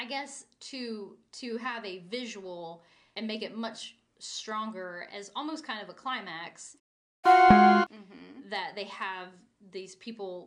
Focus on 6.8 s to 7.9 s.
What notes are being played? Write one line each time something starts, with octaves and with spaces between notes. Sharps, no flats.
F4 F#4 F#5 C6
G#3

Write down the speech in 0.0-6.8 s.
guess to to have a visual and make it much stronger as almost kind of a climax